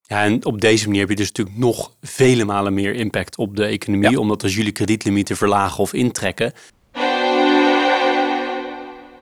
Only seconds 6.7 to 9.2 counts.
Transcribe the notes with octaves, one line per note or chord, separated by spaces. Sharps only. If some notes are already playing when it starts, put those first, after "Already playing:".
B3 D4 F#4 C5 G5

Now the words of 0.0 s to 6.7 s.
Ja, en op deze manier heb je dus natuurlijk nog vele malen meer impact op de economie. Omdat als jullie kredietlimieten verlagen of intrekken,